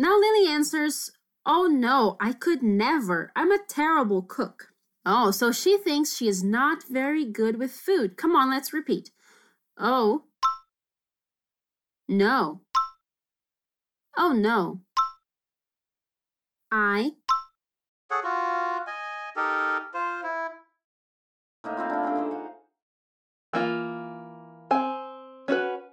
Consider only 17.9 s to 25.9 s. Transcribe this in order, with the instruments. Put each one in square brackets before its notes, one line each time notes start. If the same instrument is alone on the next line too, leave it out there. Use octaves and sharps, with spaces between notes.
[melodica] G#4 A4 C#5 F#5
F4 F#4
D#5 G#5
D#4 G4 A4 A#4
F4 C5
E4
[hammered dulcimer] A2 A#3 D#4 E5
C4 E4 F4
A#3 D4
C#4 D4 G4 A4
D#4 G#4 C5
F5 F#5
[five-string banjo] E3 A#3 F4
C4 G#5
C#4 D4 F#4 B4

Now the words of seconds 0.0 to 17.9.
Now Lily answers, Oh no, I could never. I'm a terrible cook. Oh, so she thinks she is not very good with food. Come on, let's repeat. Oh, no. Oh no. I